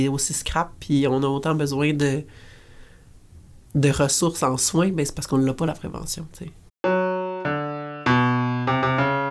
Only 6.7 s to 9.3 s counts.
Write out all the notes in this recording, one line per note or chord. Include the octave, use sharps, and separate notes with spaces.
F#3
D3
B2
C3
C3
C#3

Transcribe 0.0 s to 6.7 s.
est aussi scrap, puis on a autant besoin de de ressources en soins, ben c'est parce qu'on n'a pas la prévention, tu sais.